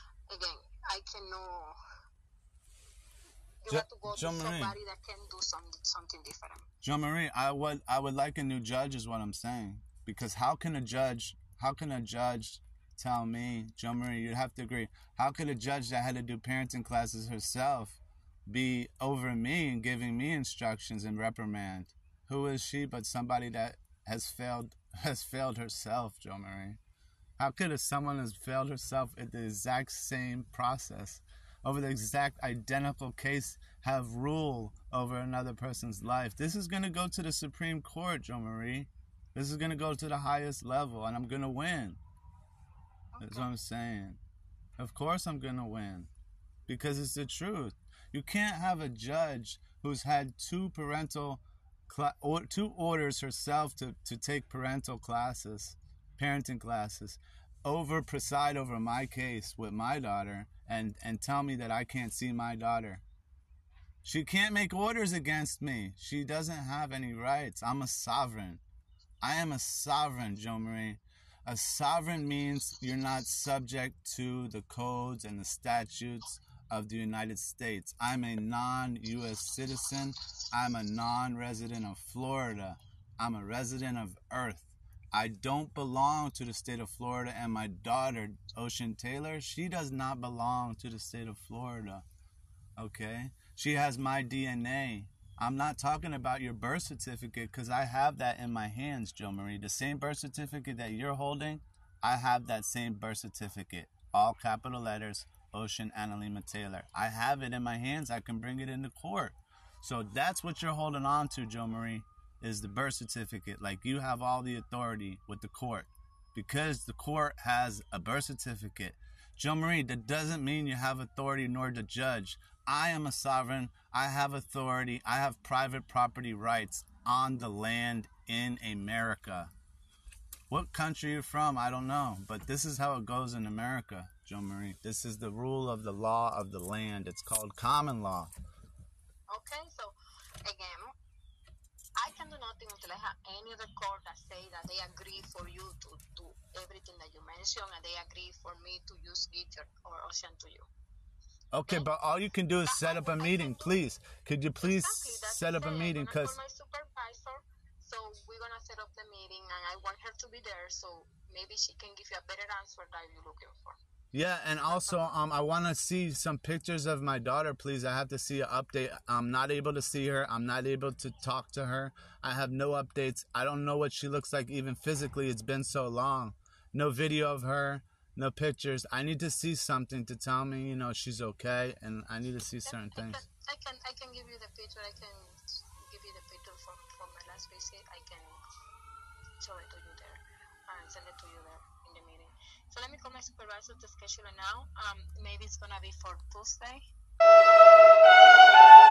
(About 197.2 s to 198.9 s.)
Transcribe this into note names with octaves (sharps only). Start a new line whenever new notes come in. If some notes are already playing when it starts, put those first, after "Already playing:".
Already playing: E5
F#5
A5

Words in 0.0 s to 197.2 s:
Again, I cannot. You jo- have to go Jean to somebody that can do some, something different. Jean Marie, I would I would like a new judge, is what I'm saying. Because how can a judge how can a judge tell me, Jomary, you'd have to agree. How could a judge that had to do parenting classes herself be over me and giving me instructions and reprimand? Who is she but somebody that has failed has failed herself, Jomary? How could someone has failed herself at the exact same process, over the exact identical case, have rule over another person's life? This is going to go to the Supreme Court, Jomary. This is going to go to the highest level, and I'm going to win. Okay. That's what I'm saying. Of course, I'm going to win because it's the truth. You can't have a judge who's had two parental or two orders herself to, to take parental classes, parenting classes, over preside over my case with my daughter and, and tell me that I can't see my daughter. She can't make orders against me. She doesn't have any rights. I'm a sovereign. I am a sovereign, Jomary. A sovereign means you're not subject to the codes and the statutes of the United States. I'm a non US citizen. I'm a non resident of Florida. I'm a resident of Earth. I don't belong to the state of Florida, and my daughter, Ocean Taylor, she does not belong to the state of Florida. Okay? She has my DNA. I'm not talking about your birth certificate because I have that in my hands, Jomary. The same birth certificate that you're holding, I have that same birth certificate. All capital letters, Ocean Analemma Taylor. I have it in my hands. I can bring it into court. So that's what you're holding on to, Jomary, is the birth certificate. Like you have all the authority with the court because the court has a birth certificate. Jomary, that doesn't mean you have authority nor the judge. I am a sovereign. I have authority. I have private property rights on the land in America. What country you're from, I don't know, but this is how it goes in America. Jomary. This is the rule of the law of the land. It's called common law. Okay, so again, I can do nothing until I have any other court that say that they agree for you to do everything that you mentioned and they agree for me to use Gidget or Ocean to you. Okay, but all you can do is set up a meeting, please. Could you please exactly, set up a meeting? Because my supervisor, so we're gonna set up the meeting, and I want her to be there, so maybe she can give you a better answer that you're looking for. Yeah, and also, um, I want to see some pictures of my daughter, please. I have to see an update. I'm not able to see her. I'm not able to talk to her. I have no updates. I don't know what she looks like, even physically. It's been so long. No video of her, no pictures. I need to see something to tell me, you know, she's okay, and I need to see certain things. I can, I can give you the picture. I can give you the picture from, from my last visit. I can show it to you there and send it to you there in the meeting. So let me call my supervisor to schedule it now. Um, maybe it's gonna be for Tuesday.